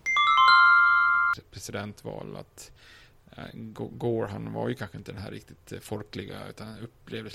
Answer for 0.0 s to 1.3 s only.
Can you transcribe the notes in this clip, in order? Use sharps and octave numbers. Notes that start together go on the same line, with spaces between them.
C7
D6
E6
C6
F6